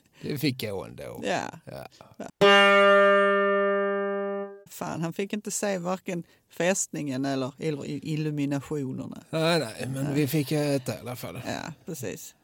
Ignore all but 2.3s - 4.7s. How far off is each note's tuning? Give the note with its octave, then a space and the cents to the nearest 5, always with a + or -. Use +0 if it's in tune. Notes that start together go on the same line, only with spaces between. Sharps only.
G3 +30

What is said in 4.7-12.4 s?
Fan, han fick inte se varken fästningen eller illuminationerna. Nej, nej, men ja. vi fick äta i alla fall. Ja, precis.